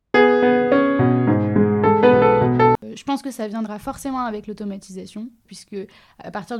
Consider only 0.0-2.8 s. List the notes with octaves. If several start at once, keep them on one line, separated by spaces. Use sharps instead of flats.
B3 G#4
B3
C#4
B2
G#2
G#3
G#3 A4
B3 B4
B1
A4
B2
A4